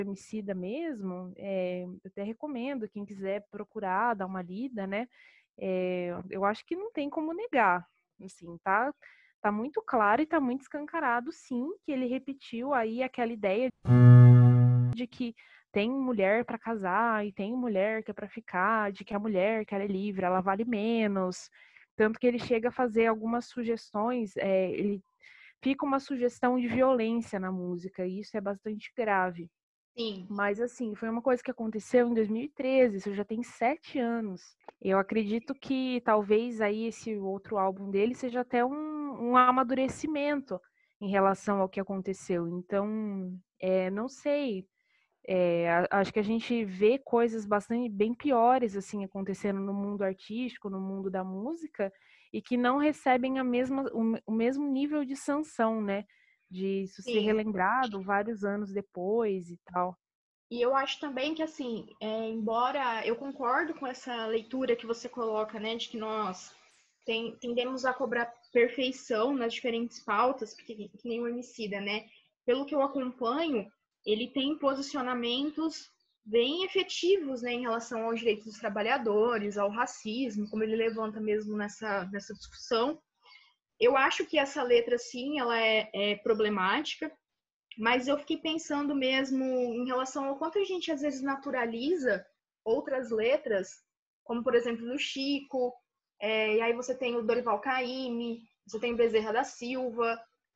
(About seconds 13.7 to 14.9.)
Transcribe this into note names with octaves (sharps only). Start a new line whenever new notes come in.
B2